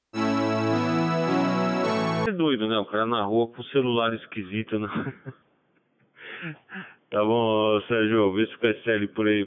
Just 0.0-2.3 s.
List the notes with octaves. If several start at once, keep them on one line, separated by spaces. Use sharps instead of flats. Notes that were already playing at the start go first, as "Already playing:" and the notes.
A2 A3 C#4 E4 E6
E3 B3 E4
B2 F#3 C#4 E4
A2 E3 A3 C#6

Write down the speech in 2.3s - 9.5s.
é doido, né? O cara na rua com o celular esquisito, né? tá bom, Sérgio, vê se conhece ele por aí,